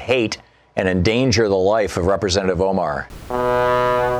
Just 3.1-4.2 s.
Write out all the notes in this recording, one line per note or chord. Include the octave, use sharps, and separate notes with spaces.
B2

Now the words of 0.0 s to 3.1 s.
hate and endanger the life of Representative Omar.